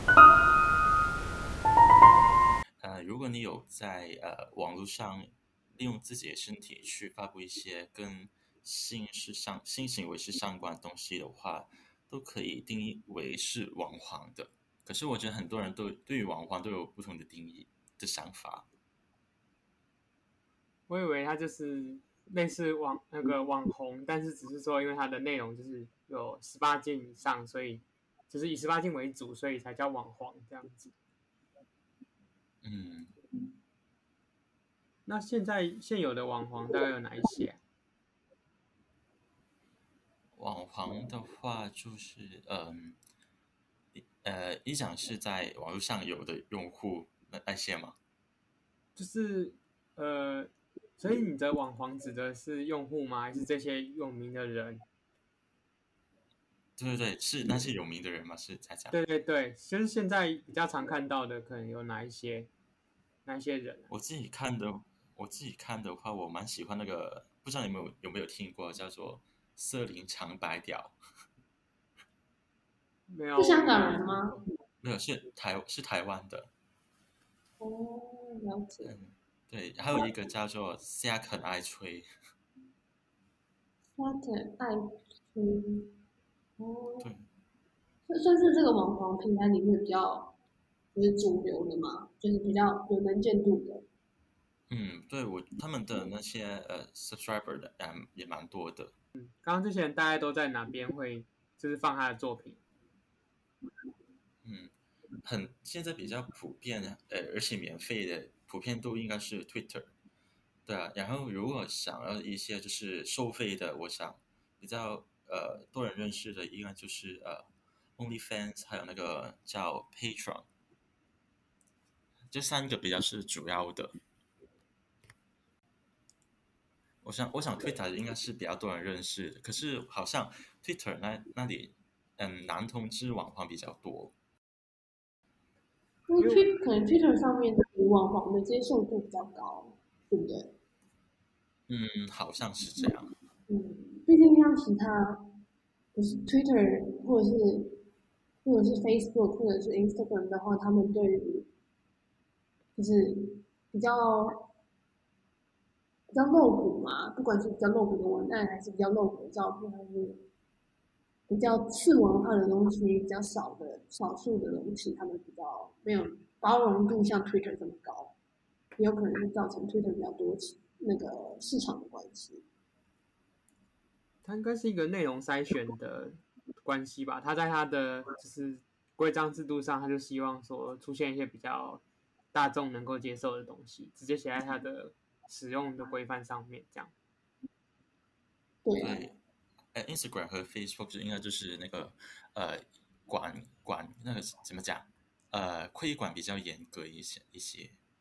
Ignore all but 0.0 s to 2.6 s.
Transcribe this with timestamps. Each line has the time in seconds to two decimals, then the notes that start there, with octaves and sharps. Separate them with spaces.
0.08 F#6
0.17 D#6 F6
1.65 A5
1.77 A#5
1.90 B5
2.02 A#5 C6